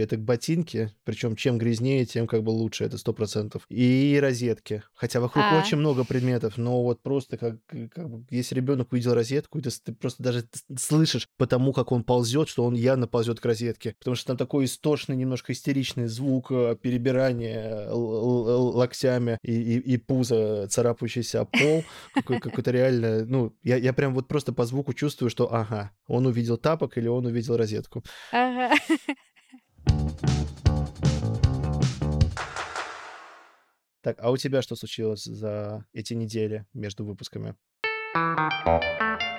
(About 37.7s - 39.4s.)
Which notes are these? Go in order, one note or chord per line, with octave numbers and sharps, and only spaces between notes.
A4
E3
D#3
G5
E2
D5
A3
F5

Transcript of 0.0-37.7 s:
Это ботинки, причем чем грязнее, тем как бы лучше, это сто процентов. И розетки. Хотя вокруг а. очень много предметов, но вот просто как, если ребенок увидел розетку, ты, ты просто даже слышишь потому, как он ползет, что он явно ползет к розетке. Потому что там такой истошный, немножко истеричный приятный звук э, перебирания локтями и, и, и пузо, царапающийся о пол. Какой-то реально... Ну, я, я прям вот просто по звуку чувствую, что ага, он увидел тапок или он увидел розетку. Ага. Так, а у тебя что случилось за эти недели между выпусками?